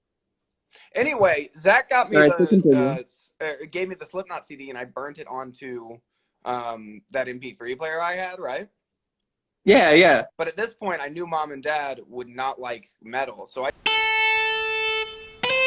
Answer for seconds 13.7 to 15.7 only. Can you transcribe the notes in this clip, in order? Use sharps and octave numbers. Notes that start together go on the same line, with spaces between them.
A4
B4
C5